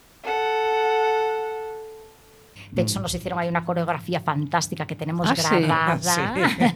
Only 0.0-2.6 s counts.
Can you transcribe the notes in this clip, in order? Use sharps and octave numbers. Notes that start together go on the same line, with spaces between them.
A4 F#5